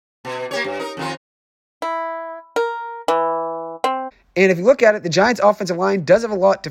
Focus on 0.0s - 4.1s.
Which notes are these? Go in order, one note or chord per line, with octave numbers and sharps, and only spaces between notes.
B2
A#3 G4 C#5
G2
D#4 A#4
F2 D#3 F4
E4
A#4
E3
C4